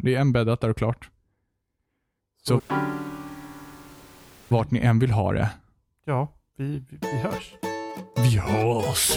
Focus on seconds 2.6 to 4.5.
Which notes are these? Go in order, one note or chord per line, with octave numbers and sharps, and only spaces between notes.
D3 F#3 C#4 G4 B5 F6